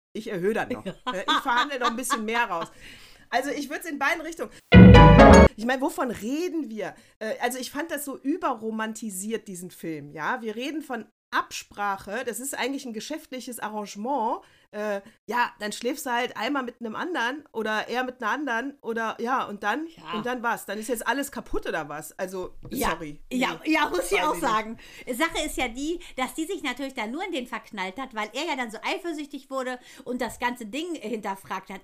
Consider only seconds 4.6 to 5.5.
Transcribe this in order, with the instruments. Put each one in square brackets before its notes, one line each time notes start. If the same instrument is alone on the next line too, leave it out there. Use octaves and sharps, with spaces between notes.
[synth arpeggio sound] C#2 A2 F#3 B4 F5
G#1 B4 D5 G#5 B5
A3 C#4 G#4 C#5 D#5 F5
D2 F#3 G#3 A#3 C#5 C#7